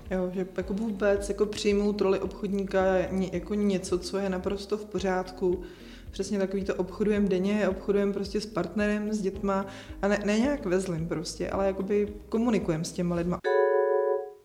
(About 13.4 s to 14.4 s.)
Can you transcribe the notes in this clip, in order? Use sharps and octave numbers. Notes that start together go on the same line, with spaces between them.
F#4 G#4 A4 C#5 F#5 B5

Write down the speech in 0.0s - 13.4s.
Jo, že jako vůbec jako přijmout roli obchodníka jako něco, co je naprosto v pořádku. Přesně takový to obchodujeme denně, obchodujeme prostě s partnerem, s dětma a ne, ne nějak vezlim prostě, ale jakoby komunikujeme s těma lidma.